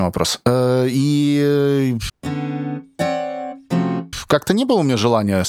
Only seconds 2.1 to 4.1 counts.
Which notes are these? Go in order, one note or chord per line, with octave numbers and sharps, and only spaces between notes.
D3 B3 C#4
C4 C#5 D5 F#5
C3 F3 A3 C4 C#4 F#4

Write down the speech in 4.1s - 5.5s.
как-то не было у меня желания